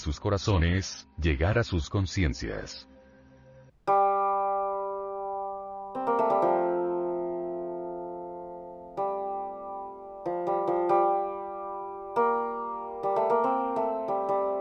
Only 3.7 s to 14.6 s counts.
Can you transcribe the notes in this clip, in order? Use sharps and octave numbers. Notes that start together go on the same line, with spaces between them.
G3
C4
A#3
A3
G3
F3
G3
F3
G3
F3
G3
A#3
G3
A3
A#3
C4
A3
G3
G3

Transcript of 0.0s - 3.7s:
sus corazones, llegar a sus conciencias.